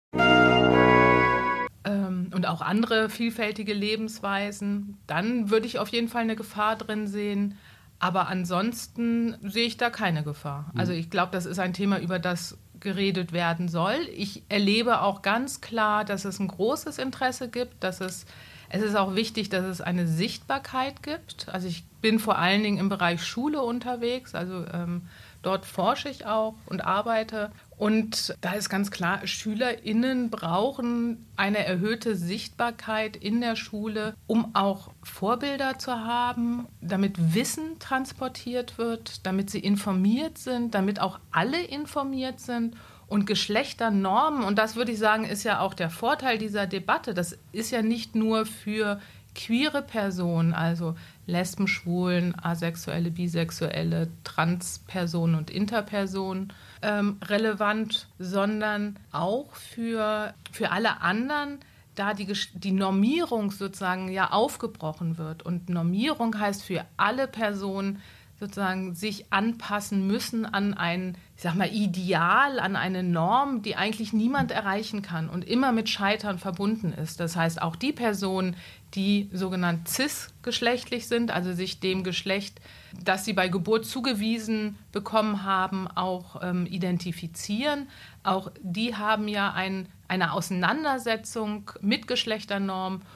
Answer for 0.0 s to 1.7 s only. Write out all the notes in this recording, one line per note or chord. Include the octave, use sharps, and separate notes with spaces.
B1 D#4 F5
B4 C#5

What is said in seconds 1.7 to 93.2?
ähm, und auch andere vielfältige Lebensweisen, dann würde ich auf jeden Fall eine Gefahr drin sehen. Aber ansonsten sehe ich da keine Gefahr. Mhm. Also ich glaube, das ist ein Thema, über das geredet werden soll. Ich erlebe auch ganz klar, dass es ein großes Interesse gibt, dass es es ist auch wichtig, dass es eine Sichtbarkeit gibt. Also ich bin vor allen Dingen im Bereich Schule unterwegs, also ähm, dort forsche ich auch und arbeite. Und da ist ganz klar, SchülerInnen brauchen eine erhöhte Sichtbarkeit in der Schule, um auch Vorbilder zu haben, damit Wissen transportiert wird, damit sie informiert sind, damit auch alle informiert sind und Geschlechternormen, und das würde ich sagen, ist ja auch der Vorteil dieser Debatte. Das ist ja nicht nur für queere Personen, also Lesben, Schwulen, Asexuelle, Bisexuelle, Transpersonen und Interpersonen ähm, relevant, sondern auch für, für alle anderen, da die, die Normierung sozusagen ja aufgebrochen wird. Und Normierung heißt für alle Personen, sozusagen sich anpassen müssen an ein, sag mal, Ideal, an eine Norm, die eigentlich niemand erreichen kann und immer mit Scheitern verbunden ist. Das heißt, auch die Personen, die sogenannt cis-geschlechtlich sind, also sich dem Geschlecht, das sie bei Geburt zugewiesen bekommen haben, auch ähm, identifizieren. Auch die haben ja ein, eine Auseinandersetzung mit Geschlechternormen